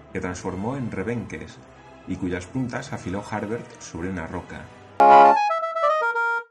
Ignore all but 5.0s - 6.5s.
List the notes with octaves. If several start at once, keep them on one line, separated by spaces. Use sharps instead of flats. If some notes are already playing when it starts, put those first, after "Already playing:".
Already playing: G#3 C#4 F4
B5
A5
G#5
E5
E5
E5
D5
D#5
A#4
A#4